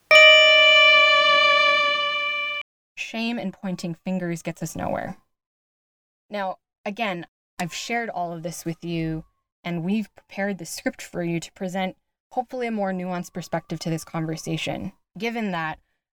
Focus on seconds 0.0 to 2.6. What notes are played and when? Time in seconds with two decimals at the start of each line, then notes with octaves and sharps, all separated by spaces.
0.11 D5 D#5 D7 F#7